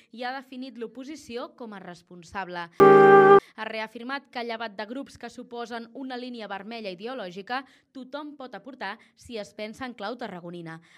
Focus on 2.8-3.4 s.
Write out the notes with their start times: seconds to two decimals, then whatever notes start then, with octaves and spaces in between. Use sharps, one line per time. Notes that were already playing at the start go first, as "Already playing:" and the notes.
Already playing: D#3 G#3 C#4 G4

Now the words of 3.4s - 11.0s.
Ha reafirmat que, llevat de grups que suposen una línia vermella ideològica, tothom pot aportar si es pensa en clau tarragonina.